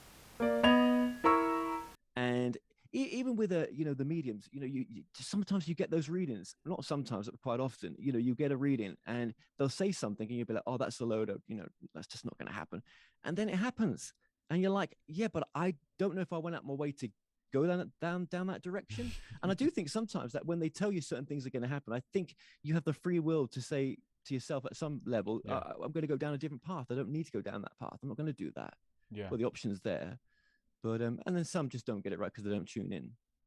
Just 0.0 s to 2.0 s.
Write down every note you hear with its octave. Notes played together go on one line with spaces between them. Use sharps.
A#3 D5
B3 D#5 B5 G#6 F7
E4 A#4 A#5 C#6 E6